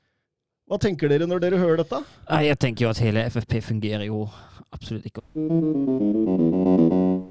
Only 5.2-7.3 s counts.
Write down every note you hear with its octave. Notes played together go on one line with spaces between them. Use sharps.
D#3
E3
D#3
C#3
C3
G#2
A2
F#2
E2
F#2
F#2
E2
F#2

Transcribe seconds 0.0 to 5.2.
Hva tenker dere når dere hører dette? Jeg tenker jo at hele FFP fungerer jo absolutt ikke,